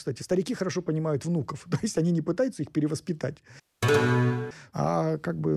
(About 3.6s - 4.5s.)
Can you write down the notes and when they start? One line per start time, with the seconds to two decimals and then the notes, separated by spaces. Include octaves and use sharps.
3.83 B2
3.88 D3
3.94 B2